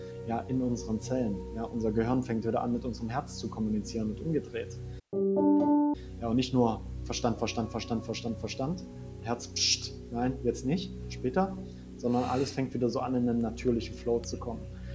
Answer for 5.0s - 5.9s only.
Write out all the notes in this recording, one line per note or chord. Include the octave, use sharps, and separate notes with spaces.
G3
D4
D4